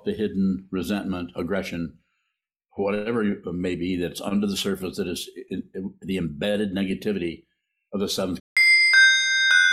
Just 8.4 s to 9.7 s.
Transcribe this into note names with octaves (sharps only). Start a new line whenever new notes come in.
C7
G6
F#6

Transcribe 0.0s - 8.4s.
the hidden resentment, aggression, whatever it may be that's under the surface that is the embedded negativity of the seventh